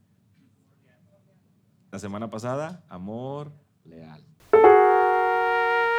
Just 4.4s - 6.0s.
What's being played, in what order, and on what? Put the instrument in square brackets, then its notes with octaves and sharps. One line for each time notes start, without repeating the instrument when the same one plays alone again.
[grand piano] A4
[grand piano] F#4 G#4 [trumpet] A#4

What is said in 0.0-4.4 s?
la semana pasada, amor leal,